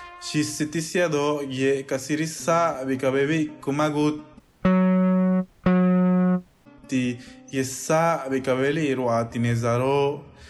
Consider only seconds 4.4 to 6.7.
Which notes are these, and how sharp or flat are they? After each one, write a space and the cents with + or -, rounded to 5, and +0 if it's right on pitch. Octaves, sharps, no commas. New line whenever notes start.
F#3 +5
F#3 -30